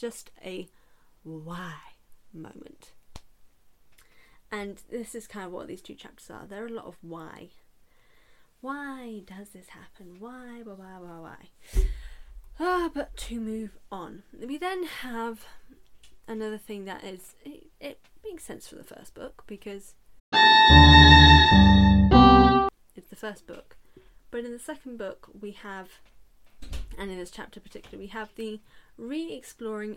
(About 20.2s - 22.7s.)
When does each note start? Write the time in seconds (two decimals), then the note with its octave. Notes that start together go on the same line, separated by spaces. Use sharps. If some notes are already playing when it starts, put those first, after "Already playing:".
20.33 A5 A#6
20.70 D#2 D3
21.51 D1 G2
22.11 C2 C3 B3 G4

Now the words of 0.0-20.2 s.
just a why moment. And this is kind of what these two chapters are. There are a lot of why. Why does this happen? Why, why, why, why, why? Ah, but to move on, we then have another thing that is it, it makes sense for the first book because